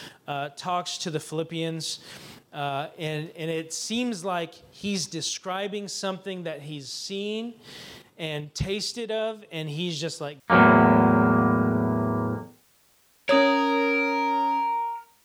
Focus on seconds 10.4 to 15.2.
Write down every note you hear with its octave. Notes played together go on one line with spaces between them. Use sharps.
E2 A2 F#3 G#3 A#3
C#4 A#4 C#5 D#6 G#6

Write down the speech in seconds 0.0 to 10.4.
uh, talks to the Philippians. Uh, and, and it seems like he's describing something that he's seen and tasted of, and he's just like,